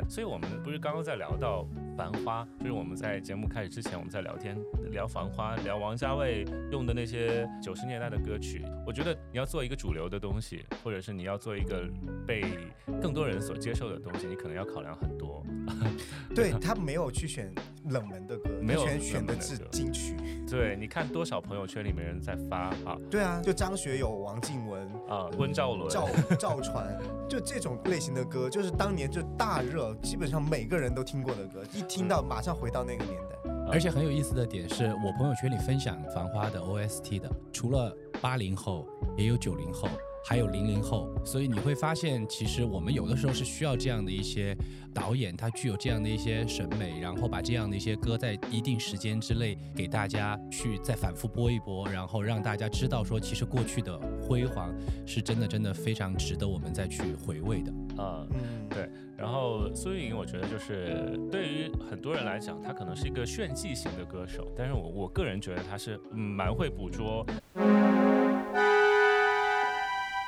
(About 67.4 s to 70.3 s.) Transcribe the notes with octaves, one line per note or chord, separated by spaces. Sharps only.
F#3 G#3 C4
G#4 F#5 G5 A5 B5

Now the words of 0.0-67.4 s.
所以我们不是刚刚在聊到《繁花》，就是我们在节目开始之前我们在聊天聊《繁花》，聊王家卫用的那些九十年代的歌曲。我觉得你要做一个主流的东西，或者是你要做一个被更多人所接受的东西，你可能要考量很多。对他没有去选冷门的歌，没有全选的是金曲。对，你看多少朋友圈里面人在发啊？对啊，就张学友、王静雯啊、温兆伦、赵赵传，就这种类型的歌，就是当年就大热，基本上每个人都听过的歌，一听到马上回到那个年代。而且很有意思的点是我朋友圈里分享《繁花》的 OST 的，除了八零后，也有九零后。还有零零后，所以你会发现，其实我们有的时候是需要这样的一些导演，他具有这样的一些审美，然后把这样的一些歌在一定时间之内给大家去再反复播一播，然后让大家知道说，其实过去的辉煌是真的真的非常值得我们再去回味的。啊，嗯，对。然后苏运莹，我觉得就是对于很多人来讲，他可能是一个炫技型的歌手，但是我我个人觉得他是嗯蛮会捕捉